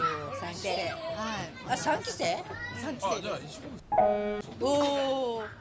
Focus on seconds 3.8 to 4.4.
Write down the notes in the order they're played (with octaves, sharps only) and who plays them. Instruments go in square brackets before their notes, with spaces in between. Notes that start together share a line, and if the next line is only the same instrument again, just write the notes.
[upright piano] G#5
[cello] G#3 [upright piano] D#5 F#5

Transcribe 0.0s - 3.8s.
3期生。はい。あ3期生？3期生です。